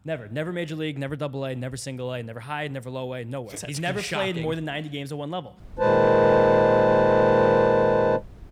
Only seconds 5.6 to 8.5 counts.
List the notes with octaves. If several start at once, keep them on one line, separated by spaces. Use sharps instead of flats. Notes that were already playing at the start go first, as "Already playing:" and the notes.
A#2 D#3 G#3 B4 C5 A5